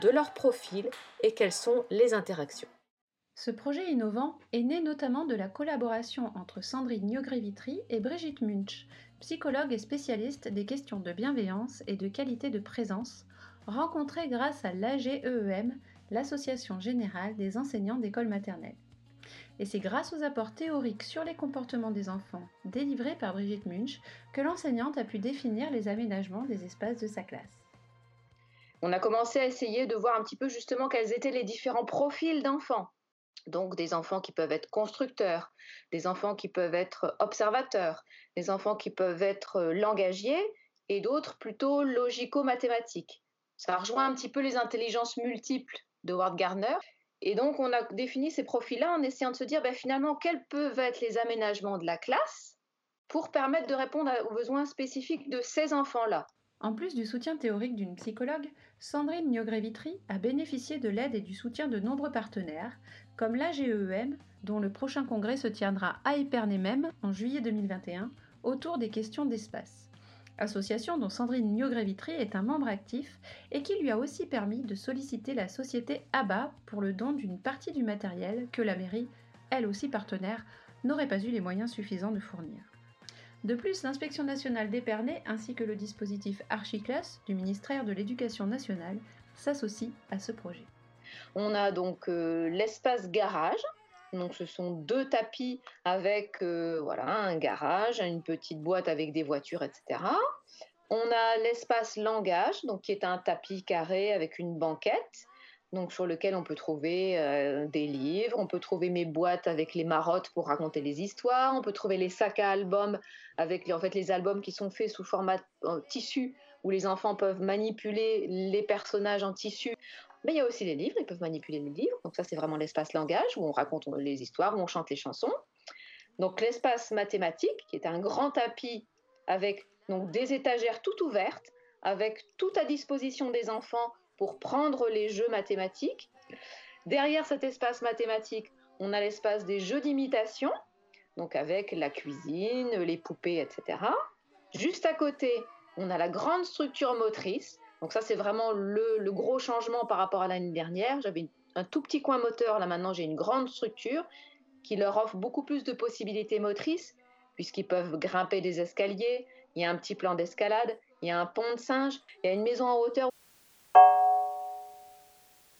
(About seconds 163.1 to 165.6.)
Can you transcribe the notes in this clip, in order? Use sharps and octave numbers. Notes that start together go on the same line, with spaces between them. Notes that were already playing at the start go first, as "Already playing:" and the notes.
G#4 D5 F#5 A#5 C#6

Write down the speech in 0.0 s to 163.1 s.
de leur profil et quelles sont les interactions. Ce projet innovant est né notamment de la collaboration entre Sandrine Niogré-Vitry et Brigitte Munch, psychologue et spécialiste des questions de bienveillance et de qualité de présence, rencontrées grâce à l'AGEEM, l'Association générale des enseignants d'école maternelle. Et c'est grâce aux apports théoriques sur les comportements des enfants délivrés par Brigitte Munch que l'enseignante a pu définir les aménagements des espaces de sa classe. On a commencé à essayer de voir un petit peu justement quels étaient les différents profils d'enfants donc des enfants qui peuvent être constructeurs, des enfants qui peuvent être observateurs, des enfants qui peuvent être euh, langagiers et d'autres plutôt logico-mathématiques. Ça rejoint un petit peu les intelligences multiples de Ward Gardner. Et donc on a défini ces profils-là en essayant de se dire ben, finalement quels peuvent être les aménagements de la classe pour permettre de répondre aux besoins spécifiques de ces enfants-là. En plus du soutien théorique d'une psychologue, Sandrine Niogré-Vitry a bénéficié de l'aide et du soutien de nombreux partenaires, comme l'AGEEM, dont le prochain congrès se tiendra à Épernay même en juillet 2021, autour des questions d'espace. Association dont Sandrine Niogré-Vitry est un membre actif et qui lui a aussi permis de solliciter la société ABA pour le don d'une partie du matériel que la mairie, elle aussi partenaire, n'aurait pas eu les moyens suffisants de fournir. De plus, l'inspection nationale d'Épernay ainsi que le dispositif Archiclass du ministère de l'Éducation nationale s'associent à ce projet. On a donc euh, l'espace garage. Donc ce sont deux tapis avec euh, voilà, un garage, une petite boîte avec des voitures, etc. On a l'espace langage, donc qui est un tapis carré avec une banquette donc sur lequel on peut trouver euh, des livres, on peut trouver mes boîtes avec les marottes pour raconter les histoires, on peut trouver les sacs à albums avec en fait les albums qui sont faits sous format tissu où les enfants peuvent manipuler les personnages en tissu. Mais il y a aussi les livres, ils peuvent manipuler les livres. Donc ça c'est vraiment l'espace langage où on raconte les histoires, où on chante les chansons. Donc l'espace mathématique qui est un grand tapis avec donc des étagères toutes ouvertes avec tout à disposition des enfants pour prendre les jeux mathématiques. Derrière cet espace mathématique, on a l'espace des jeux d'imitation, donc avec la cuisine, les poupées, etc. Juste à côté, on a la grande structure motrice. Donc ça, c'est vraiment le, gros changement par rapport à l'année dernière. J'avais un tout petit coin moteur, là maintenant j'ai une grande structure qui leur offre beaucoup plus de possibilités motrices, puisqu'ils peuvent grimper des escaliers, il y a un petit plan d'escalade, il y a un pont de singe, il y a une maison en hauteur